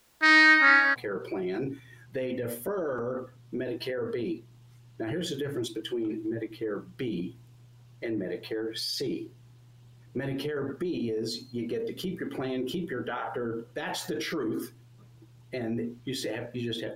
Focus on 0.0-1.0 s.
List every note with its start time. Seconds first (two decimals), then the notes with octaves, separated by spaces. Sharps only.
0.22 D#4
0.62 C#4